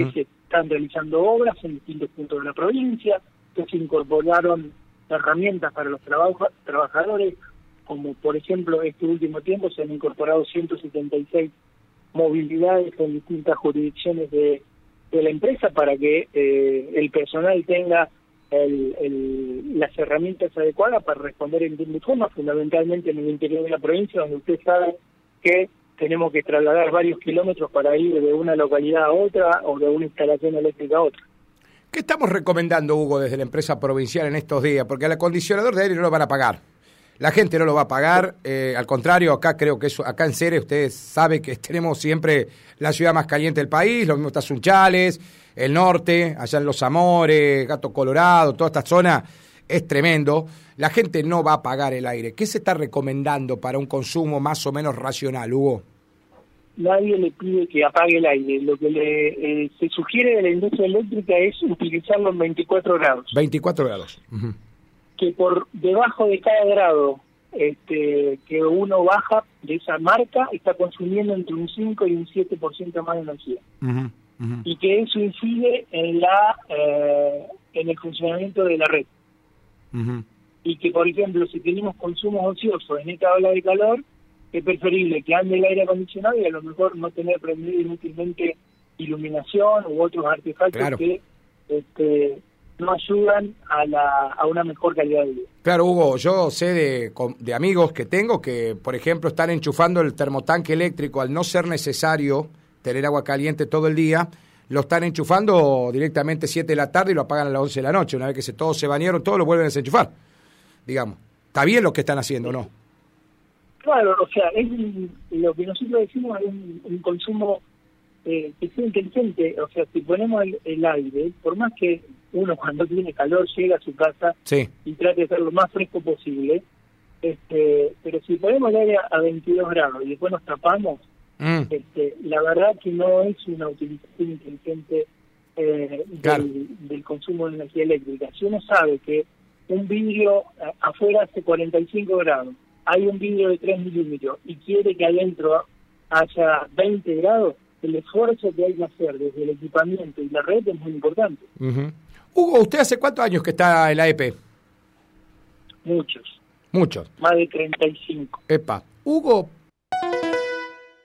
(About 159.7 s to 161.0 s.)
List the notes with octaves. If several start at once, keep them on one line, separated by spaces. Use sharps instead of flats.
F#5
F4
B4
E4
B4